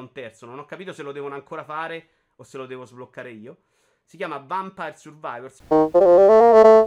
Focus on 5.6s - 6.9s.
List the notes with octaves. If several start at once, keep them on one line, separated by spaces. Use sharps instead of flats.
D#3
F3
G3
F3
G3
A3
A#3
A3
A3